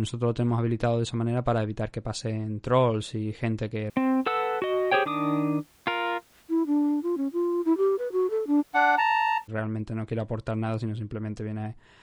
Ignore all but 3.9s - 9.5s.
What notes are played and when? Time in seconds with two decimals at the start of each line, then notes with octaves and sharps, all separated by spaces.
3.97 C4
4.26 A4 B4 F#5 E6
4.62 F#4 D#5
4.91 G4 G#4 C5 C#5 G5
5.06 D#3 D4 D6 D#6
5.87 F4 A#4
6.50 E4
6.67 D4
7.03 F4
7.17 C#4
7.33 F4
7.65 E4
7.77 G4
7.99 B4
8.12 F#4
8.30 A4
8.47 D4
8.74 D4 F#5
8.98 A5 A#5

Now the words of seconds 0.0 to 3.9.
Nosotros lo tenemos habilitado de esa manera para evitar que pasen trolls y gente que